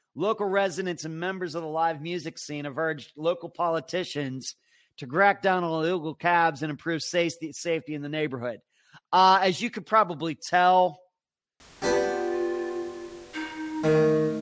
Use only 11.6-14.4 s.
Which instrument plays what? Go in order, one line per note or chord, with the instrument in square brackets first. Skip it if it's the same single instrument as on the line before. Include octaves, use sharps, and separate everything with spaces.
[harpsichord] B3 D4 G4 [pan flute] F4
[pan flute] D#4
[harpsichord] D#3 [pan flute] A3